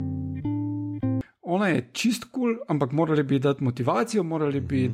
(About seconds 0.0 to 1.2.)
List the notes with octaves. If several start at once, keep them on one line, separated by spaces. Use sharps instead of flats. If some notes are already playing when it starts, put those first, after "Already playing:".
Already playing: F#2 D3 C4
A2 D4
A2 C4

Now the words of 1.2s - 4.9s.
Ona je čist kul, cool, ampak morali bi dati motivacijo, morali bi mhm.